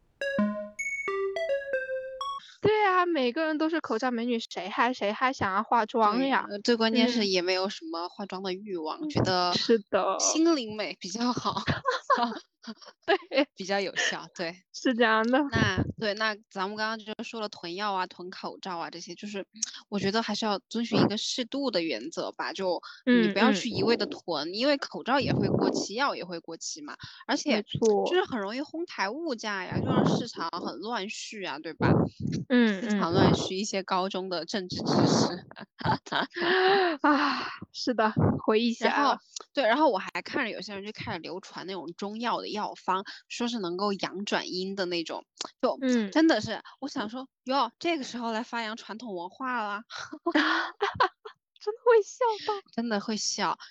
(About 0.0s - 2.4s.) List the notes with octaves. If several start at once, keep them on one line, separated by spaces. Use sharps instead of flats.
C#5
G#3
C#7
G4
E5
C#5
C5
C#6